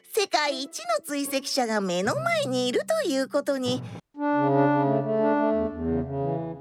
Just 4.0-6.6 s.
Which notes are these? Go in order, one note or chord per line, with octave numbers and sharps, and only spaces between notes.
D4
C#3
D4
C#3
A3
A3
D4
A3
E2
E2
C#3
C#3
E3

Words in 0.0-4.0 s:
世界一の追跡者が目の前にいるということに